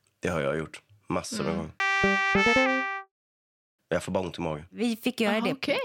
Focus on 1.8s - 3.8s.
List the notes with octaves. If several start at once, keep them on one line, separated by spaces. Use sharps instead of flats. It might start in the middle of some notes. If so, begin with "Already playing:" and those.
Already playing: G4
G3
G3 A4
A#3
C4
G4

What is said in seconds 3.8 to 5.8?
Jag får bara ont i magen. Vi fick göra Ah, det okej.